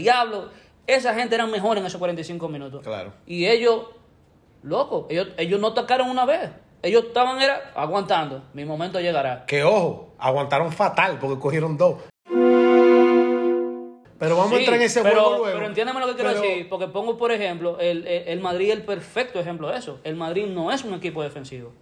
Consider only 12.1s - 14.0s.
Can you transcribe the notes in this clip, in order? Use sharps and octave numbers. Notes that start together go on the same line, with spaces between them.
B3 F4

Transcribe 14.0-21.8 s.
Pero vamos a entrar en ese pero, juego luego. Pero entiéndeme lo que quiero Pero- decir, porque pongo, por ejemplo, el, el, el Madrid el perfecto ejemplo de eso. El Madrid no es un equipo defensivo.